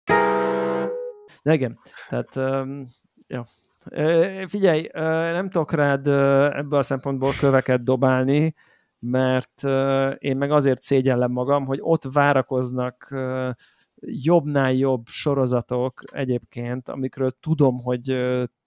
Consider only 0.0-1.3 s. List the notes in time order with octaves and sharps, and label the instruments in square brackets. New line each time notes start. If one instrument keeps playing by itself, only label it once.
[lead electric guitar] G3 E4 [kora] G#4 A#4 [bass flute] B4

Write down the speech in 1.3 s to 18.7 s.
De igen, tehát um. Ö, Figyelj, nem tudok rád ebből a szempontból köveket dobálni, mert én meg azért szégyellem magam, hogy ott várakoznak jobbnál jobb sorozatok egyébként, amikről tudom, hogy